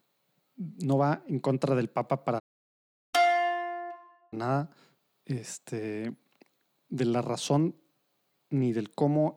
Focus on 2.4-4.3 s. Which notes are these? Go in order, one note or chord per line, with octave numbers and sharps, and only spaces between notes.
F4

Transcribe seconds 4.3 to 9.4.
nada, este, de la razón ni del cómo